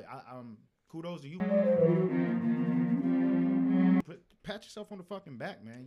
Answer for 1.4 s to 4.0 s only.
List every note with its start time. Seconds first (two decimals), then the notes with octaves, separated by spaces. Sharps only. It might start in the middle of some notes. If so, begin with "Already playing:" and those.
Already playing: F#3 G#3
1.49 D5
1.65 C5
1.80 E3 F#3 B4
1.87 F4
1.95 F#4
2.10 D#3 F3 C4
2.26 A#3
2.41 D#3 F3 A#3
2.56 B3
2.65 A#3
2.71 B3
2.87 A#3
2.97 C#4
3.02 F3 G3 C4
3.64 F#3 G#3